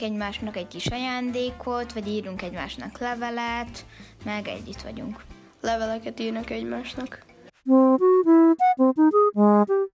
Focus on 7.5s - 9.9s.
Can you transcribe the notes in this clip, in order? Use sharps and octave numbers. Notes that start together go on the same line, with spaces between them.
C4
F#4
E4
F#5
C4
D#4
G#4
G#3
G4